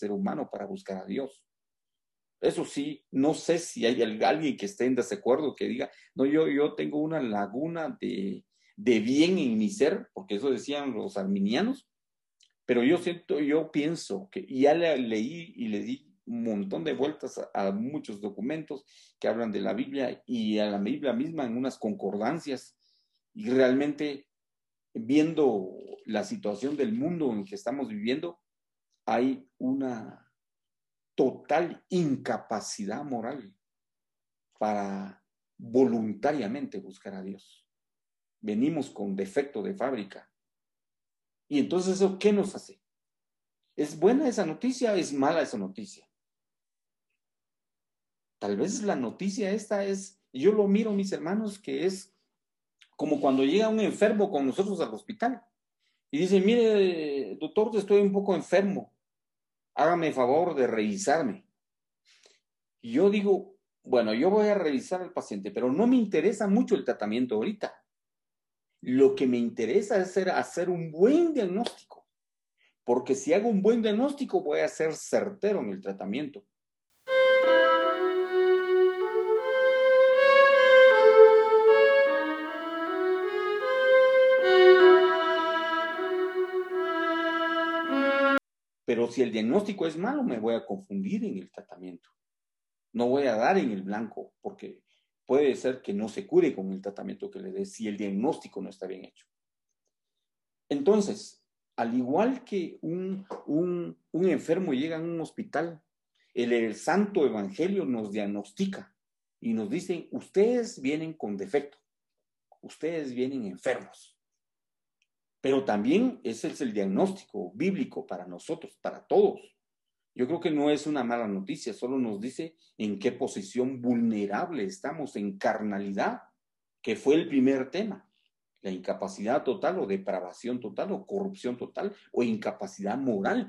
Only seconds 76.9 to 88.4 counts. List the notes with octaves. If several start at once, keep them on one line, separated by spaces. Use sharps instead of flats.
C5
E4
F#4
F#4
F#4
A4
C5
C#5
C5
A4
A4
C#5
D#4
E4
F#4
G#4
C5
F#4
E4
F#4
E4
C#4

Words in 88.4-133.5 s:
Pero si el diagnóstico es malo, me voy a confundir en el tratamiento. No voy a dar en el blanco, porque puede ser que no se cure con el tratamiento que le dé si el diagnóstico no está bien hecho. Entonces, al igual que un, un, enfermo llega a un hospital, el santo evangelio nos diagnostica y nos dicen, ustedes vienen con defecto, ustedes vienen enfermos. Pero también ese es el diagnóstico bíblico para nosotros, para todos. Yo creo que no es una mala noticia, solo nos dice en qué posición vulnerable estamos en carnalidad, que fue el primer tema, la incapacidad total o depravación total o corrupción total o incapacidad moral